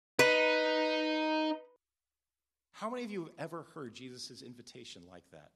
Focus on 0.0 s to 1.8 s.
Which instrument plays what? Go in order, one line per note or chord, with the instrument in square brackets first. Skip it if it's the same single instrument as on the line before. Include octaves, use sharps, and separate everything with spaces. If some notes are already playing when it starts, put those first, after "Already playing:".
[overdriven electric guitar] D#4 [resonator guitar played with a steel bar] B4